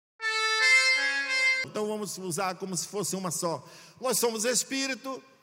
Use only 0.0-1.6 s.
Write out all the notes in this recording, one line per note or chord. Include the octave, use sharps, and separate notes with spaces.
A4
C5
C#4
C5